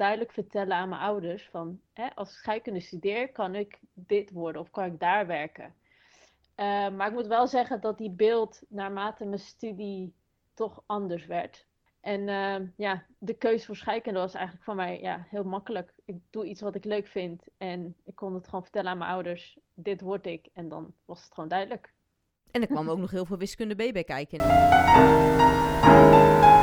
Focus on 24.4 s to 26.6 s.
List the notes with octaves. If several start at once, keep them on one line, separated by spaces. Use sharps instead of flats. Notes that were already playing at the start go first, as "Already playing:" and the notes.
Already playing: F1 F2 D3 E5
F5
F#5
A#5
C2 C3 D#3 A5
A#5
D#2 D#3 G#3 C#4 E4 A#5
A5
G#5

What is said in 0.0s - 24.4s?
duidelijk vertellen aan mijn ouders van hè, als ik scheikunde studeer kan ik dit worden of kan ik daar werken. Eh, maar ik moet wel zeggen dat die beeld naarmate mijn studie toch anders werd. En eh, ja, de keuze voor scheikunde was eigenlijk voor mij ja, heel makkelijk. Ik doe iets wat ik leuk vind en ik kon het gewoon vertellen aan mijn ouders. Dit word ik. En dan was het gewoon duidelijk. En er kwam ook nog heel veel wiskunde B bij kijken,